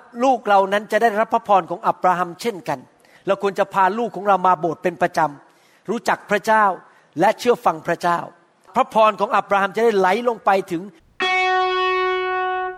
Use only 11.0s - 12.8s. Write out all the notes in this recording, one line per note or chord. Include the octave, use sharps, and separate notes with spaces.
F#4